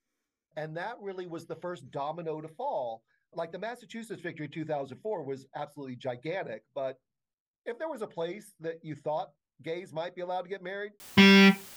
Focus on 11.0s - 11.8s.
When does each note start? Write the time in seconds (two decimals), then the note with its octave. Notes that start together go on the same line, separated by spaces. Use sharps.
11.18 G3